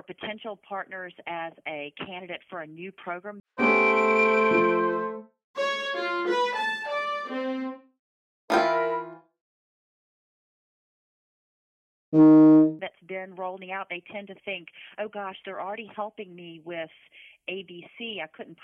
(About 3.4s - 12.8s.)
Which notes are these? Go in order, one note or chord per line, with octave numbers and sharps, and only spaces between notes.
A3 B3 C#4 G4 C5 D7
F3
C#5
F4
B4
A5
D5
C4
E3 F4 A#4 E5 G5 B5
D#3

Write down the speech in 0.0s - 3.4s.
potential partners as a candidate for a new program